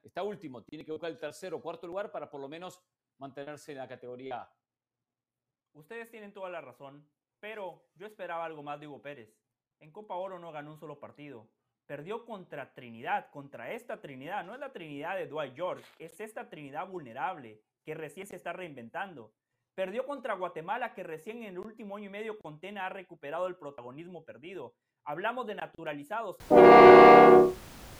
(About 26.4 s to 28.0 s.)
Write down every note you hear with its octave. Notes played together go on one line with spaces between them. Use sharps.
E3 G3 A#3 D4 F#4